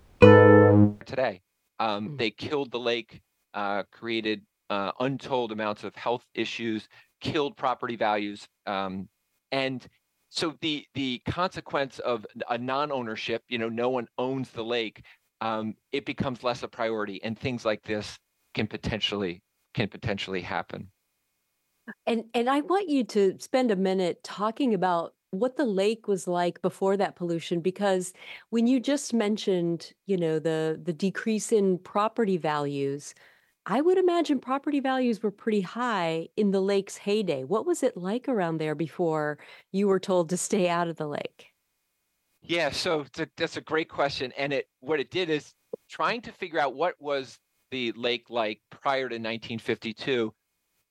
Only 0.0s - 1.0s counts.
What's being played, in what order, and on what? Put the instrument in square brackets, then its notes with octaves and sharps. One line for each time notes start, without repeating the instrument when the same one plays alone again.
[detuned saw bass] G#2 [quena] A4 [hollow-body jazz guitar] B4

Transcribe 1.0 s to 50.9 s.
today. Um, mm. They killed the lake, uh, created uh, untold amounts of health issues, killed property values, um, and so the the consequence of a non-ownership, you know, no one owns the lake, um, it becomes less a priority, and things like this can potentially can potentially happen. And and I want you to spend a minute talking about what the lake was like before that pollution because when you just mentioned you know the the decrease in property values i would imagine property values were pretty high in the lake's heyday. What was it like around there before you were told to stay out of the lake? Yeah so that's a great question and it what it did is trying to figure out what was the lake like prior to 1952